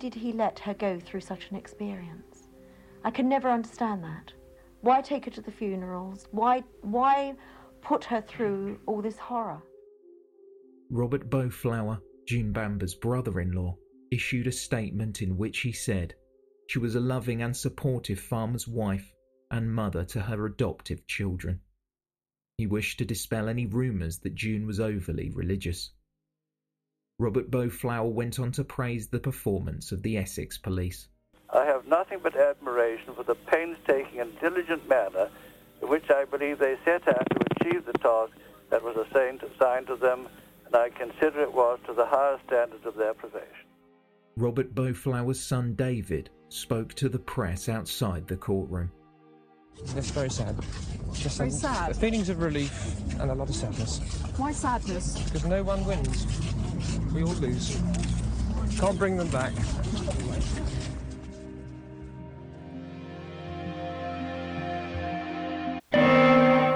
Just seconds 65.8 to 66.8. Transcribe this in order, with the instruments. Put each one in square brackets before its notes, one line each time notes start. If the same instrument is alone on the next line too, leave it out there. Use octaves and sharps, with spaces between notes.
[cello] D#3 C4 [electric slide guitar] B3 D5